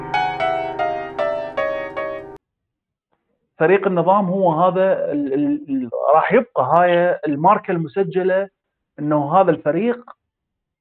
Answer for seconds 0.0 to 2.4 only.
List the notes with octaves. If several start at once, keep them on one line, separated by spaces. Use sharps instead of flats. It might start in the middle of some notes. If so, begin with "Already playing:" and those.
Already playing: E2 C3 D#3
F#5 G#5
E5 F#5
D#5 F5
D5 E5
C#5 D#5
C#5 D#5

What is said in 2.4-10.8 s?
فريق النظام هو هذا ال ال ال راح يبقى هاي الماركة المسجلة إنه هذا الفريق